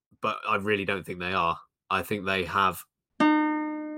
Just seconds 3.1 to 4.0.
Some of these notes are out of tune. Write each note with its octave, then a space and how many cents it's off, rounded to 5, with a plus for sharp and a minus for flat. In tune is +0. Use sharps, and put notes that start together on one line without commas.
D#4 -35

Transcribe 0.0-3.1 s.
but I really don't think they are. I think they have